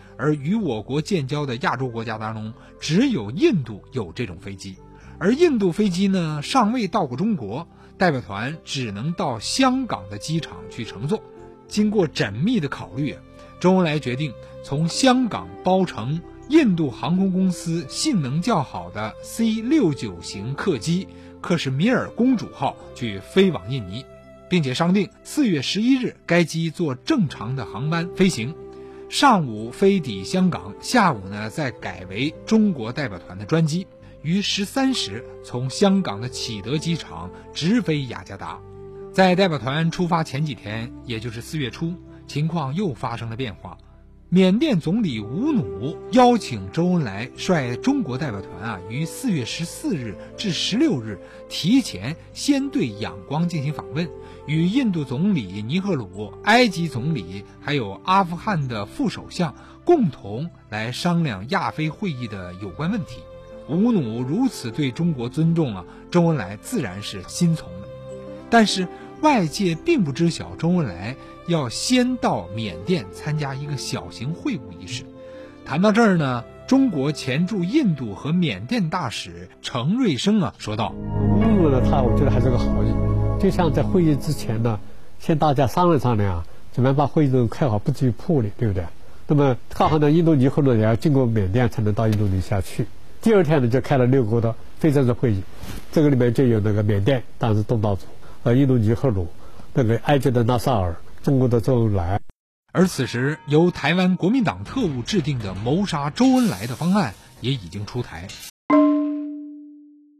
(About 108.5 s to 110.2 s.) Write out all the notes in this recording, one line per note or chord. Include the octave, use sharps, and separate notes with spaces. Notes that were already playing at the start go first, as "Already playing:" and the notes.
D4 D#5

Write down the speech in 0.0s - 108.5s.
而与我国建交的亚洲国家当中，只有印度有这种飞机。而印度飞机呢尚未到过中国，代表团只能到香港的机场去乘坐。经过缜密的考虑。周恩来决定从香港包乘印度航空公司性能较好的 C 六九型客机 “克什米尔公主号”去飞往印尼，并且商定四月十一日该机坐正常的航班飞行，上午飞抵香港，下午呢再改为中国代表团的专机，于十三时从香港的启德机场直飞雅加达。在代表团出发前几天，也就是四月初。情况又发生了变化，缅甸总理吴努邀请周恩来率中国代表团啊，于四月十四日至十六日提前先对仰光进行访问，与印度总理尼赫鲁、埃及总理还有阿富汗的副首相共同来商量亚非会议的有关问题。吴努如此对中国尊重啊，周恩来自然是心从的，但是。外界并不知晓周恩来要先到缅甸参加一个小型会晤仪式。谈到这儿呢，中国前驻印度和缅甸大使程瑞生啊说道：“吴努呢，他我觉得还是个好意，就像在会议之前呢，先大家商量商量啊，怎么样把会议都开好，不至于破裂，对不对？那么刚好呢，印度尼后呢也要经过缅甸才能到印度尼西亚去。第二天呢，就开了六国的非正式会议，这个里面就有那个缅甸当时东道主。”呃，印度尼赫鲁，那个埃及的纳萨尔，中国的周恩来，而此时由台湾国民党特务制定的谋杀周恩来的方案也已经出台，